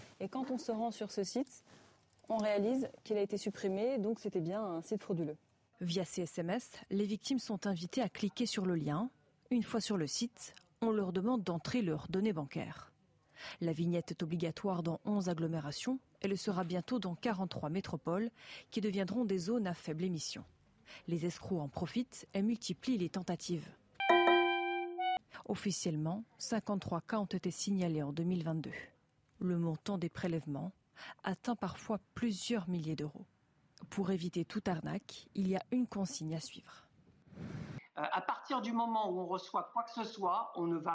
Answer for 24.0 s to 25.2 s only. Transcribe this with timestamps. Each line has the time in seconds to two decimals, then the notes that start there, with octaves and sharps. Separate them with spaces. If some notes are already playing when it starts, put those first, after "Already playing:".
Already playing: G5
24.09 F4 F5
24.27 F4 F5
24.98 F#5